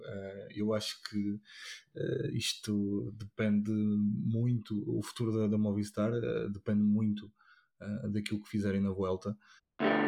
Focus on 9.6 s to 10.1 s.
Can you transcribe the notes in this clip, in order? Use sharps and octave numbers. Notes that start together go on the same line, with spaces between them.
D2 D3 G3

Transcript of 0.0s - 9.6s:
Uh, eu acho que uh, isto depende muito, o futuro da, da Movistar uh, depende muito daquilo que fizerem na volta.